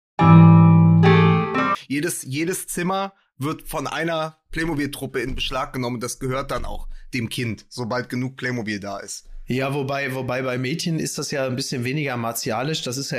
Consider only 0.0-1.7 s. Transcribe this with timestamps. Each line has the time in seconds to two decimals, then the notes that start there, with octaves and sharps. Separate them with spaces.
0.19 G#2 E3 G3 C4 G#5
1.03 A3 G4 G#4
1.54 G3 C4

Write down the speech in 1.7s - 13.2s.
Jedes, jedes Zimmer wird von einer Playmobil-Truppe in Beschlag genommen. Das gehört dann auch dem Kind, sobald genug Playmobil da ist. Ja, wobei, wobei bei Mädchen ist das ja ein bisschen weniger martialisch, das ist ja